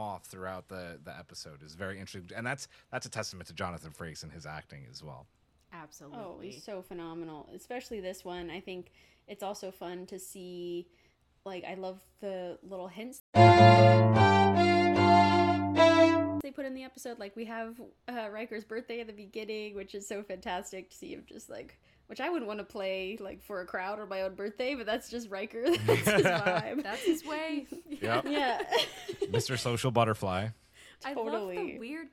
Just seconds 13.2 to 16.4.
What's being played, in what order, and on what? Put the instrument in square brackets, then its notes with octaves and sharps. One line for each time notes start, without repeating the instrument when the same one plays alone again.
[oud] A2 [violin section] F4 F5
[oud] G2
A2
A2
[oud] G2 [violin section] G4 G5
[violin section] F4 F5
[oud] G2 [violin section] F4 F5
[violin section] E4 E5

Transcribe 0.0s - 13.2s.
off throughout the the episode is very interesting, and that's that's a testament to Jonathan Frakes and his acting as well. Absolutely. Oh, he's so phenomenal. Especially this one. I think it's also fun to see. Like I love the little hints